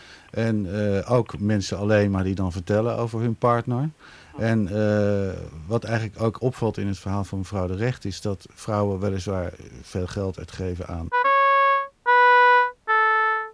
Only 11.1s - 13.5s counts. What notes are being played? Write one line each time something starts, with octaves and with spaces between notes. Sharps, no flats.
B4
C#5
B4
A4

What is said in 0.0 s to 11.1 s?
En ook mensen alleen maar die dan vertellen over hun partner. En uh, wat eigenlijk ook opvalt in het verhaal van mevrouw de Recht... is dat vrouwen weliswaar veel geld uitgeven aan...